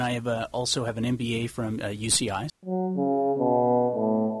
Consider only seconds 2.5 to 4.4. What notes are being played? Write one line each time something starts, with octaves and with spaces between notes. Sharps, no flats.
F#3
C#3
B2
A2